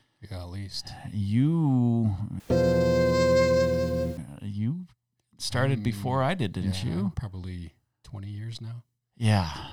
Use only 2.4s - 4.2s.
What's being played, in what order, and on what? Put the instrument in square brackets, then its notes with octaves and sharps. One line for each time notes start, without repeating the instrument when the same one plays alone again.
[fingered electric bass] E2 B2 F3 [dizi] C5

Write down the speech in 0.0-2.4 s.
Yeah, at least. you